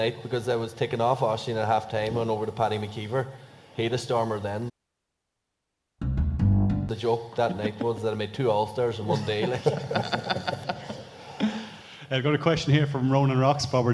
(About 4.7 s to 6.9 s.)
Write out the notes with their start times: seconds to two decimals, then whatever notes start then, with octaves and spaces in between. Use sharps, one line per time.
6.01 C2
6.17 D#2
6.39 G1
6.70 D3